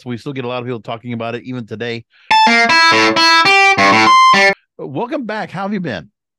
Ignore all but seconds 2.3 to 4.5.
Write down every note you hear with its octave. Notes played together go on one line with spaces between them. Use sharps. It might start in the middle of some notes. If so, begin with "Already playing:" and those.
A5
A#3
E4
A2
E4
G4
G2
A2
C6
G3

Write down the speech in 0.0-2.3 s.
We still get a lot of people talking about it even today.